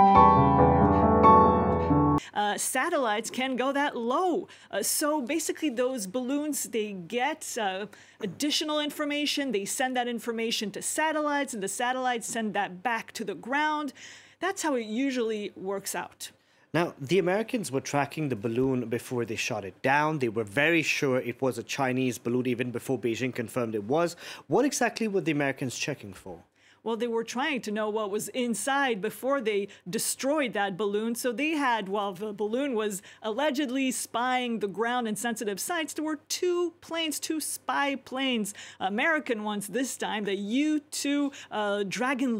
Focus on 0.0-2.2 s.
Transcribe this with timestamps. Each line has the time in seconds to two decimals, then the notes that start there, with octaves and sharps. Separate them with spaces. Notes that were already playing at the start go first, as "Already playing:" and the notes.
Already playing: G3 G5 B5
0.15 E2 A5 C#6
0.36 C#3
0.58 E2
0.81 G2
1.03 A3
1.23 F#3 A5 C#6
1.46 A3
1.68 E2
1.90 D3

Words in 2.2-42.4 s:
Uh, satellites can go that low. Uh, so basically, those balloons, they get uh, additional information. They send that information to satellites, and the satellites send that back to the ground. That's how it usually works out. Now, the Americans were tracking the balloon before they shot it down. They were very sure it was a Chinese balloon even before Beijing confirmed it was. What exactly were the Americans checking for? Well, they were trying to know what was inside before they destroyed that balloon. So they had, while the balloon was allegedly spying the ground and sensitive sites, there were two planes, two spy planes, American ones this time, the U 2 uh, Dragon